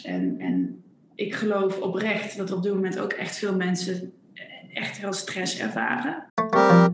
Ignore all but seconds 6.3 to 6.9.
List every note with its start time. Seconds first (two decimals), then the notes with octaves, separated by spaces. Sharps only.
6.38 A3
6.53 G3 A3 C4 G4 A#4
6.70 F3